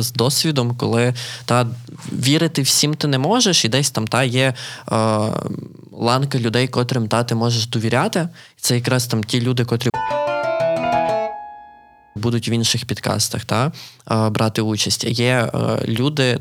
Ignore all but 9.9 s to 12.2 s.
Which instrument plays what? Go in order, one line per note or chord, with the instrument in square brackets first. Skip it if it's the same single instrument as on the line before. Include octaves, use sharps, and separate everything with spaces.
[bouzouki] B4 [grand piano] A5
[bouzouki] D4
F4
E4
E3
B3
[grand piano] F5
[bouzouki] E3 [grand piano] G#5
[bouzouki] A3